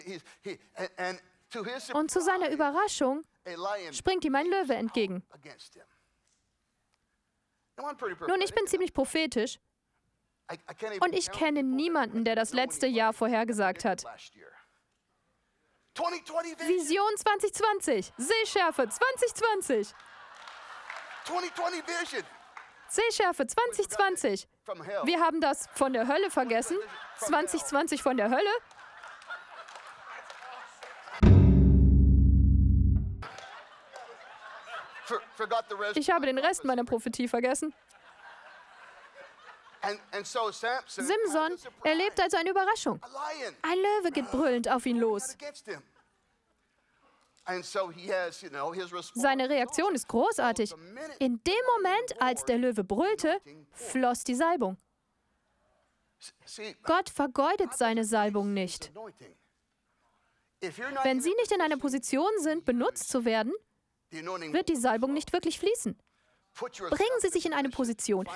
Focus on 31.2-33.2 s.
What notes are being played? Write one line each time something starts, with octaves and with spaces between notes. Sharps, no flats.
F#1 C2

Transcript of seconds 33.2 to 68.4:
Ich habe den Rest meiner Prophetie vergessen. Simson erlebt also eine Überraschung. Ein Löwe geht brüllend auf ihn los. Seine Reaktion ist großartig. In dem Moment, als der Löwe brüllte, floss die Salbung. Gott vergeudet seine Salbung nicht. Wenn Sie nicht in einer Position sind, benutzt zu werden, wird die Salbung nicht wirklich fließen. Bringen Sie sich in eine Position.